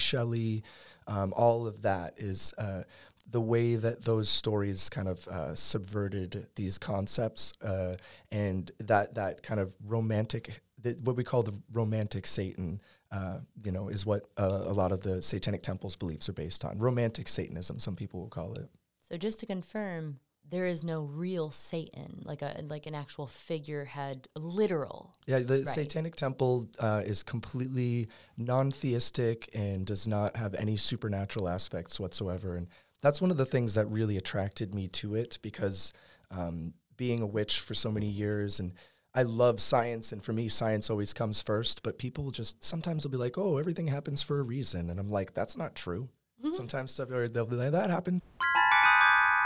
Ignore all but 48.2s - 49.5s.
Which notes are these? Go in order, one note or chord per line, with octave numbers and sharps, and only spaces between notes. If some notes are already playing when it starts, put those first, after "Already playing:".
C6 F6 G#6 B6
G#5 A5 B5 C6 A6
G#5 D6 F#6 B6 C#7 D7
B5 D#6 F#6 G6 D#7
D6 G6 G#6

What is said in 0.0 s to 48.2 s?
Shelley, um, all of that is uh, the way that those stories kind of uh, subverted these concepts uh, and that that kind of romantic th- what we call the romantic Satan, uh, you know, is what uh, a lot of the Satanic Temple's beliefs are based on. Romantic Satanism, some people will call it. so just to confirm, there is no real Satan, like a like an actual figurehead, literal. Yeah, the Right. Satanic Temple uh, is completely non-theistic and does not have any supernatural aspects whatsoever, and that's one of the things that really attracted me to it because um, being a witch for so many years and I love science, and for me, science always comes first. But people just sometimes will be like, "Oh, everything happens for a reason," and I'm like, "That's not true." Sometimes stuff, or they'll be like, "That happened